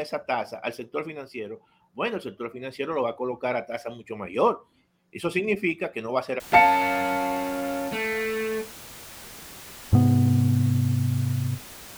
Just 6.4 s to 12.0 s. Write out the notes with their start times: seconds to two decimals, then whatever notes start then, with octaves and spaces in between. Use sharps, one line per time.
6.53 C#4 A#4 F5 A5 C#7
7.92 A3
9.93 G#2 C3 B3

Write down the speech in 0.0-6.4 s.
a esa tasa al sector financiero, bueno, el sector financiero lo va a colocar a tasa mucho mayor. Eso significa que no va a ser